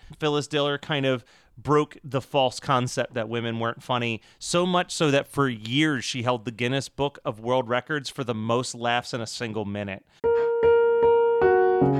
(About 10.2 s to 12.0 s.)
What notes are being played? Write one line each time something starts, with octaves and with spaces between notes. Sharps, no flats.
A#4
A#4
A#4
F#4
C#3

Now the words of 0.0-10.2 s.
Phyllis Diller kind of broke the false concept that women weren't funny, so much so that for years she held the Guinness Book of World Records for the most laughs in a single minute.